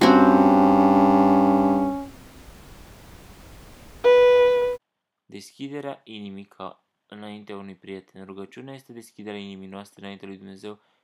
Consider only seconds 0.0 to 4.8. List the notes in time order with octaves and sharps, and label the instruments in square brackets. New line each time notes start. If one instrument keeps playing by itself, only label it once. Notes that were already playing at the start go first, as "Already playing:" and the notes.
[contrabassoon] G2 [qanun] C4 F#4 [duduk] C#4
[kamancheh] B4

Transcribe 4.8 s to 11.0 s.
Deschiderea inimii ca înaintea unui prieten. Rugăciunea este deschiderea inimii noastre înainte lui Dumnezeu